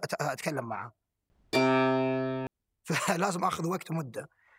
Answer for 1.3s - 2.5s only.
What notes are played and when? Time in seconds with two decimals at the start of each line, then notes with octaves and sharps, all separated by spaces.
1.53 C3 A#5 D6